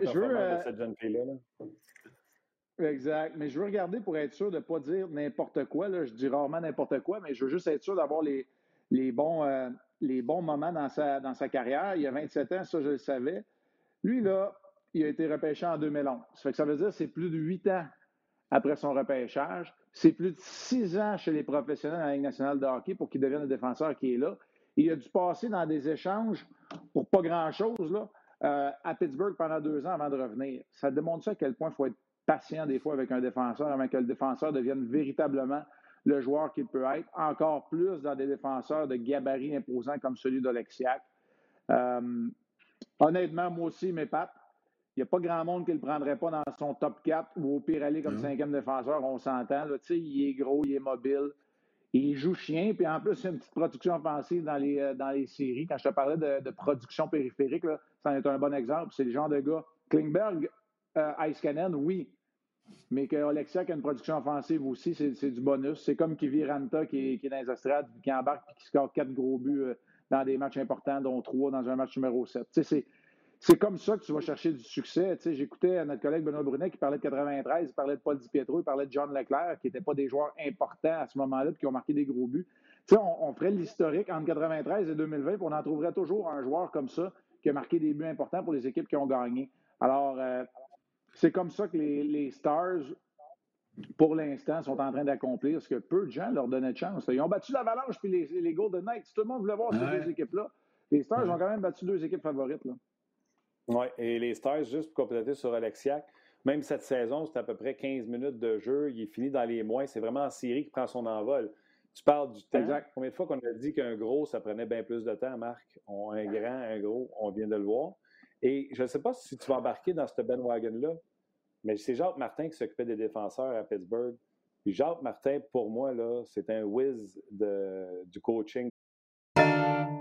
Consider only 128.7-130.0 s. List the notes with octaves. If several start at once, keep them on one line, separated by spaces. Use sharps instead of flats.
D3 D#3 D4 F#4 A4 D#5 F5 A#5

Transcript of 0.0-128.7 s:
veux, de cette jeune fille-là. Exact. Mais je veux regarder pour être sûr de ne pas dire n'importe quoi. Là. Je dis rarement n'importe quoi, mais je veux juste être sûr d'avoir les, les, bons, euh, les bons moments dans sa, dans sa carrière. Il y a 27 ans, ça, je le savais. Lui, là, il a été repêché en 2011. Ça fait que ça veut dire que c'est plus de 8 ans après son repêchage. C'est plus de 6 ans chez les professionnels dans la Ligue nationale de hockey pour qu'il devienne le défenseur qui est là. Il a dû passer dans des échanges pour pas grand-chose là, euh, à Pittsburgh pendant deux ans avant de revenir. Ça démontre ça à quel point il faut être patient des fois avec un défenseur avant que le défenseur devienne véritablement le joueur qu'il peut être, encore plus dans des défenseurs de gabarit imposants comme celui d'Olexiac. Euh, honnêtement, moi aussi, mes papes, n'y a pas grand monde qui ne le prendrait pas dans son top 4 ou au pire aller comme cinquième défenseur, on s'entend. Il est gros, il est mobile, il joue chien, puis en plus, a une petite production offensive dans les, euh, dans les séries. Quand je te parlais de, production périphérique, là, ça en est un bon exemple. C'est le genre de gars. Klingberg, euh, Ice Cannon, oui, mais que Oleksiak a une production offensive aussi, c'est du bonus. C'est comme Kiviranta qui est, qui est dans les estrades, qui embarque et qui score quatre gros buts euh, dans des matchs importants, dont trois dans un match numéro 7. C'est comme ça que tu vas chercher du succès. J'écoutais notre collègue Benoît Brunet qui parlait de 93, il parlait de Paul Di Pietro, il parlait de John Leclerc, qui n'étaient pas des joueurs importants à ce moment-là, qui ont marqué des gros buts. On, on, ferait l'historique entre 93 et 2020, puis on en trouverait toujours un joueur comme ça qui a marqué des buts importants pour les équipes qui ont gagné. Alors, euh, c'est comme ça que les, Stars, pour l'instant, sont en train d'accomplir ce que peu de gens leur donnaient de chance. Ils ont battu l'Avalanche puis les, les Golden Knights. Tout le monde voulait voir ces deux équipes-là. Les Stars ont quand même battu deux équipes favorites. Là. Oui, et les Stars, juste pour compléter sur Alexiak, même cette saison, c'est à peu près 15 minutes de jeu. Il est fini dans les mois. C'est vraiment en série qui prend son envol. Tu parles du temps. Exact. Combien de fois qu'on a dit qu'un gros, ça prenait bien plus de temps, Marc? un grand, un gros, on vient de le voir. Et je ne sais pas si tu vas embarquer dans ce bandwagon-là, mais c'est Jacques Martin qui s'occupait des défenseurs à Pittsburgh. Puis Jacques Martin, pour moi, là, c'est un whiz de, du coaching,